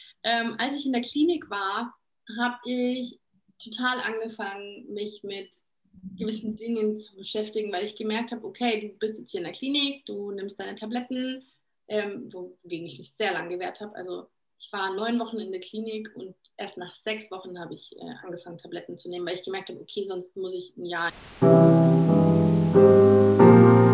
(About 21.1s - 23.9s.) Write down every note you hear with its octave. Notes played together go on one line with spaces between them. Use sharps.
C3 E3 G3 C#4 E4
G2 E3 G#3
G#2 G3 C4 G4 C5
A#2 F3 C4 G4 A#4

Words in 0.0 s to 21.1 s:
Ähm, als ich in der Klinik war, habe ich total angefangen, mich mit gewissen Dingen zu beschäftigen, weil ich gemerkt habe, okay, du bist jetzt hier in der Klinik, du nimmst deine Tabletten, ähm, wogegen ich mich sehr lange gewehrt habe. Also ich war neun Wochen in der Klinik und erst nach sechs Wochen habe ich äh, angefangen, Tabletten zu nehmen, weil ich gemerkt habe, okay, sonst muss ich ein Jahr